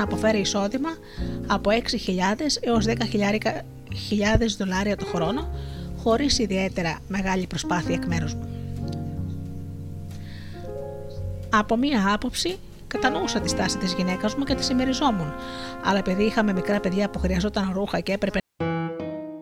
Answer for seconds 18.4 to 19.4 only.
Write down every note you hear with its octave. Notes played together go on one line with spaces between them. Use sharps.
E3
D#4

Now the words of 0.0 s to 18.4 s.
να αποφέρει εισόδημα από 6.000 έως 10.000 δολάρια το χρόνο, χωρίς ιδιαίτερα μεγάλη προσπάθεια εκ μέρους μου. Από μία άποψη, Κατανοούσα τη στάση της γυναίκας μου και τη συμμεριζόμουν, αλλά επειδή είχαμε μικρά παιδιά που χρειαζόταν ρούχα και έπρεπε